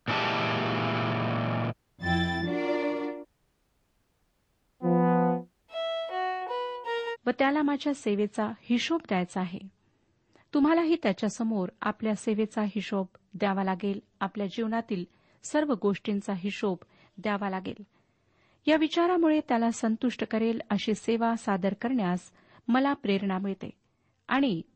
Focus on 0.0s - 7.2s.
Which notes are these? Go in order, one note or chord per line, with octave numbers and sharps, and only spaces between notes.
A#2 E3 G#3 G4 A5
F2 E4 G5 A6
D4 F4 F#4 A#4 D5
F3 B3
E5
F#4
B4
A#4 A#5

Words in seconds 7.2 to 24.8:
व त्याला माझ्या सेवेचा हिशोब द्यायचा आहे. तुम्हालाही त्याच्यासमोर आपल्या सेवेचा हिशोब द्यावा लागेल. आपल्या जीवनातील सर्व गोष्टींचा हिशोब द्यावा लागेल. या विचारामुळे त्याला संतुष्ट करेल अशी सेवा सादर करण्यास मला प्रेरणा मिळते. आणि